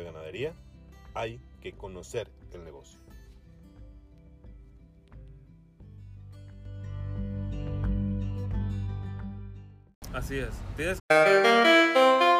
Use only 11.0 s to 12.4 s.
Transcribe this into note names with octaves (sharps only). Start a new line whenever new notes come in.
D#3
G3
A#3
E4
C4
F4